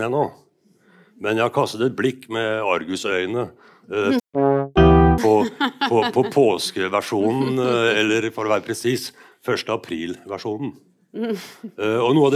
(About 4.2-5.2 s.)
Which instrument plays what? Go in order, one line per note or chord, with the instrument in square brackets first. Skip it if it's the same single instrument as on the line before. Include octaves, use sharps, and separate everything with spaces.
[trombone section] C#3
[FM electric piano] D2 E3 E4 [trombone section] B3 G4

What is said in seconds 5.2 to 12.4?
på, på, på påskeversjonen, eh, eller for å være presis, 1. april-versjonen. Eh, og noe av